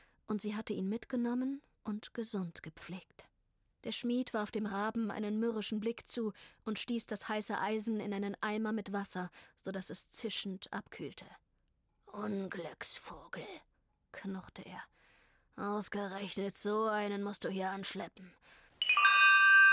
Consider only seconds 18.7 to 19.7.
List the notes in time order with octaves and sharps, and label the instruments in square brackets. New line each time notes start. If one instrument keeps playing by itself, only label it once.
[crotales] F#7
D#7
D6
G6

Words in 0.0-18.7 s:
und sie hatte ihn mitgenommen und gesund gepflegt. Der Schmied warf dem Raben einen mürrischen Blick zu und stieß das heiße Eisen in einen Eimer mit Wasser, so dass es zischend abkühlte. Unglücksvogel, knurrte er. Ausgerechnet so einen musst du hier anschleppen.